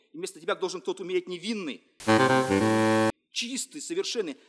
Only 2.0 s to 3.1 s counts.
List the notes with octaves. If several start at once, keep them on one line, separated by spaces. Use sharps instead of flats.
A2
C3
C3
G2
A2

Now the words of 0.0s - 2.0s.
И вместо тебя должен кто-то умереть невинный,